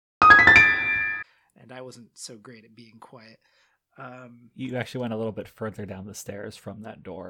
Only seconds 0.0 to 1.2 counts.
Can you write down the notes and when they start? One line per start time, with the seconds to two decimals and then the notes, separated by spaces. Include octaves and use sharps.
0.22 D#6
0.30 G#6
0.39 B6
0.47 A6
0.56 D7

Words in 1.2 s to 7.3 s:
and I wasn't so great at being quiet. Um, You actually went a little bit further down the stairs from that door